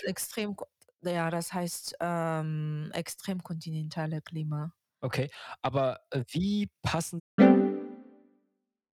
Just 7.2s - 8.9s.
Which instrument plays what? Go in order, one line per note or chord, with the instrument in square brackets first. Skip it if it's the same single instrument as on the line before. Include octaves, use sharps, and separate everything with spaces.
[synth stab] G3 A3 B3 C4 D4 G4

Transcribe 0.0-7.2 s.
extrem, ja, das heißt ähm, extrem kontinentale Klima. Okay, aber äh, wie passen